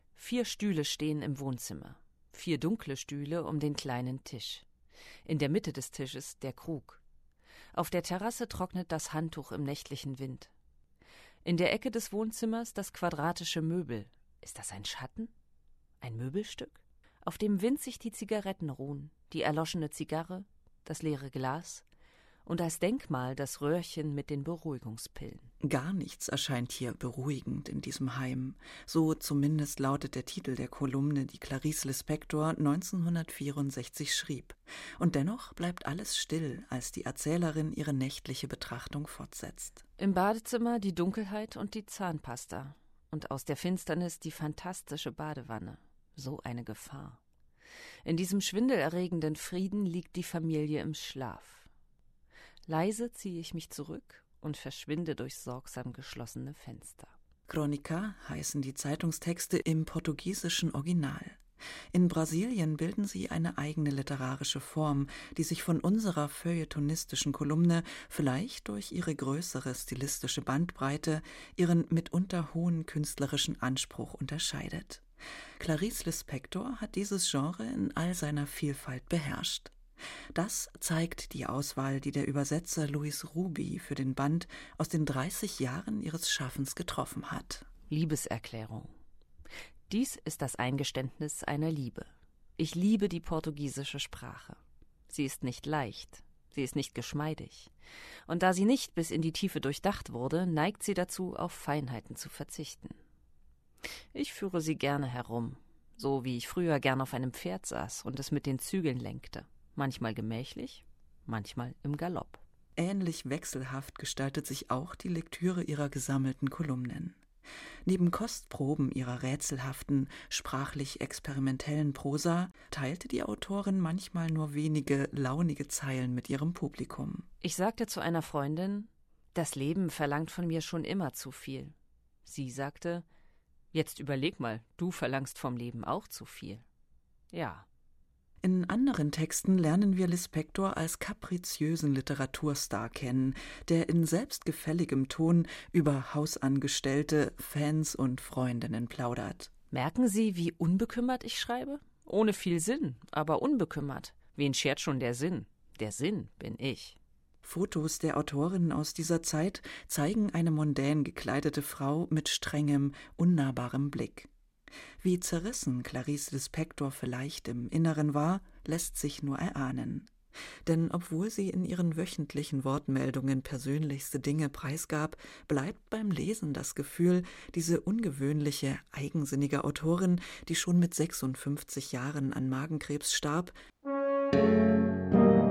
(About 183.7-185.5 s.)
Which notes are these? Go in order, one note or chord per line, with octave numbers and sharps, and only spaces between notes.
C#4
F#2 C#3 A3
E1 D#2 E3 G3 A#3 D#5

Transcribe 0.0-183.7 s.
Vier Stühle stehen im Wohnzimmer, vier dunkle Stühle um den kleinen Tisch. In der Mitte des Tisches der Krug. Auf der Terrasse trocknet das Handtuch im nächtlichen Wind. In der Ecke des Wohnzimmers das quadratische Möbel. Ist das ein Schatten? Ein Möbelstück, auf dem winzig die Zigaretten ruhen, die erloschene Zigarre, das leere Glas und als Denkmal das Röhrchen mit den Beruhigungspillen. Gar nichts erscheint hier beruhigend in diesem Heim. So zumindest lautet der Titel der Kolumne, die Clarice Lispector 1964 schrieb. Und dennoch bleibt alles still, als die Erzählerin ihre nächtliche Betrachtung fortsetzt. Im Badezimmer die Dunkelheit und die Zahnpasta. Und aus der Finsternis die fantastische Badewanne so eine Gefahr. In diesem schwindelerregenden Frieden liegt die Familie im Schlaf. Leise ziehe ich mich zurück und verschwinde durch sorgsam geschlossene Fenster. Chronica heißen die Zeitungstexte im portugiesischen Original. In Brasilien bilden sie eine eigene literarische Form, die sich von unserer feuilletonistischen Kolumne vielleicht durch ihre größere stilistische Bandbreite, ihren mitunter hohen künstlerischen Anspruch unterscheidet. Clarice Lispector hat dieses Genre in all seiner Vielfalt beherrscht. Das zeigt die Auswahl, die der Übersetzer Louis Ruby für den Band aus den 30 Jahren ihres Schaffens getroffen hat. Liebeserklärung. Dies ist das Eingeständnis einer Liebe. Ich liebe die portugiesische Sprache. Sie ist nicht leicht, sie ist nicht geschmeidig. Und da sie nicht bis in die Tiefe durchdacht wurde, neigt sie dazu, auf Feinheiten zu verzichten. Ich führe sie gerne herum, so wie ich früher gern auf einem Pferd saß und es mit den Zügeln lenkte, manchmal gemächlich, manchmal im Galopp. Ähnlich wechselhaft gestaltet sich auch die Lektüre ihrer gesammelten Kolumnen. Neben Kostproben ihrer rätselhaften, sprachlich experimentellen Prosa teilte die Autorin manchmal nur wenige launige Zeilen mit ihrem Publikum. Ich sagte zu einer Freundin, das Leben verlangt von mir schon immer zu viel. Sie sagte, Jetzt überleg mal, du verlangst vom Leben auch zu viel. Ja. In anderen Texten lernen wir Lispector als kapriziösen Literaturstar kennen, der in selbstgefälligem Ton über Hausangestellte, Fans und Freundinnen plaudert. Merken Sie, wie unbekümmert ich schreibe? Ohne viel Sinn, aber unbekümmert. Wen schert schon der Sinn? Der Sinn bin ich. Fotos der Autorin aus dieser Zeit zeigen eine mondän gekleidete Frau mit strengem, unnahbarem Blick. Wie zerrissen Clarice Lispector vielleicht im Inneren war, lässt sich nur erahnen. Denn obwohl sie in ihren wöchentlichen Wortmeldungen persönlichste Dinge preisgab, bleibt beim Lesen das Gefühl, diese ungewöhnliche, eigensinnige Autorin, die schon mit 56 Jahren an Magenkrebs starb,